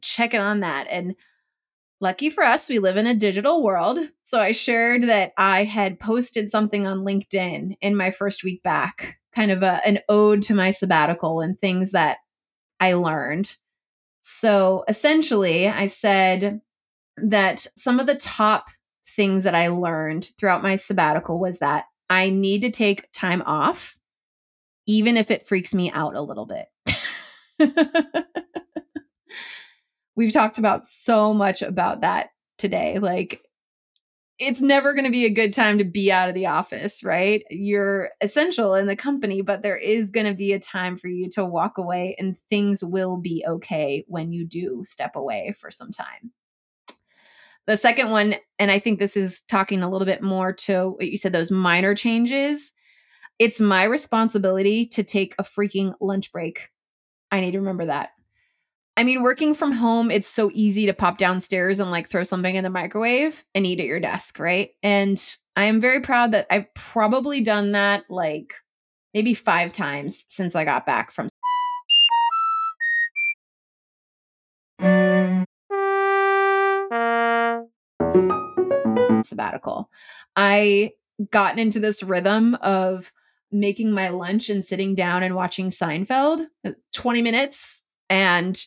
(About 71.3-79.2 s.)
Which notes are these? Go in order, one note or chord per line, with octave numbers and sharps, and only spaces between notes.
B5
F7
A#5
E6
A#6
D7
F#3 D5
G4
A#3
E2
F#3
D#6
F#4
C#5
A2
B4
A2